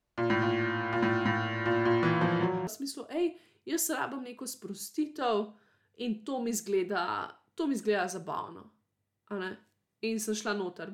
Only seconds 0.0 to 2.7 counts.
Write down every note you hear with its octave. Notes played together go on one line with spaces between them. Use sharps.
A#2
A2
A#2
A#2
A2
A2
A#2
A#2
E3
F3
F#3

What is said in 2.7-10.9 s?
v smislu, hej, jaz rabim neko sprostitev in to mi zgleda, to mi zgleda zabavno. In sem šla noter,